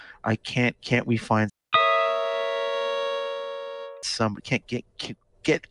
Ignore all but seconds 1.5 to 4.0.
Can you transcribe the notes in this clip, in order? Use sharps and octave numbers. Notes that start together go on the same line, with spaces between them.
A#4 C#5 E5 D#6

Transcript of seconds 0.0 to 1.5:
I can't. Can't we find